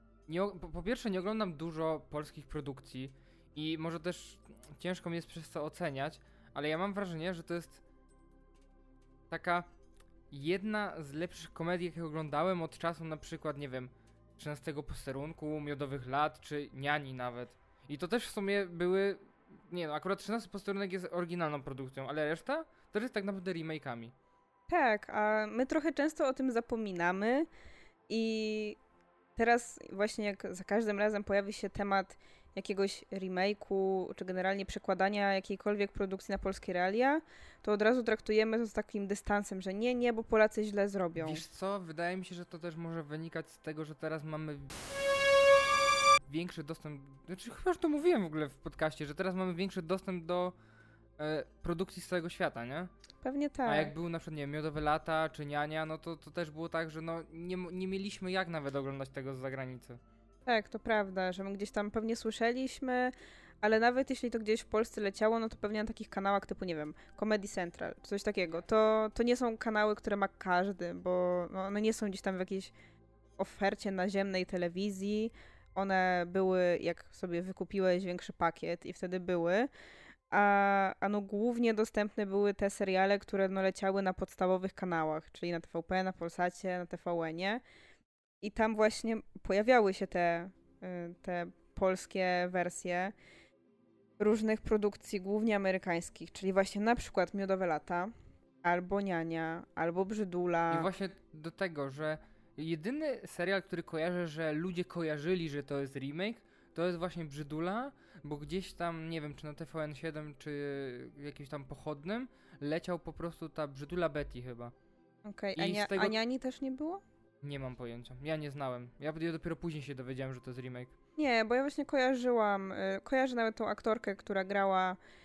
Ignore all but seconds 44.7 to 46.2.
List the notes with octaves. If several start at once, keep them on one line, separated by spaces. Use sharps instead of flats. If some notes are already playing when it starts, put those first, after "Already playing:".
C#5
D6